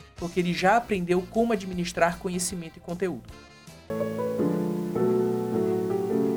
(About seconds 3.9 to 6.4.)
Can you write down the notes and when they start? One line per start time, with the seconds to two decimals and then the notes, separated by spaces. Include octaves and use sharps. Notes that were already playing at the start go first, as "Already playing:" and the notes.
Already playing: A2 E3 A3 C#5
4.00 C#5
4.18 B4
4.38 D3 F3 G#3
4.95 B2 F#3 A3 A4
5.52 A2 F#3 A3
5.72 F#4
5.90 G4
6.10 C#3 F#3 A3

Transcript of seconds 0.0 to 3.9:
porque ele já aprendeu como administrar conhecimento e conteúdo.